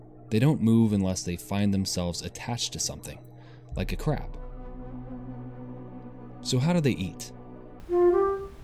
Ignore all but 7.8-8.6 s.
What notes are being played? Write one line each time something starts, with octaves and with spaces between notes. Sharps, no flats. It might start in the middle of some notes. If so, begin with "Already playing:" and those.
F4
G4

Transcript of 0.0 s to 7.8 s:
They don't move unless they find themselves attached to something, like a crab. So, how do they eat?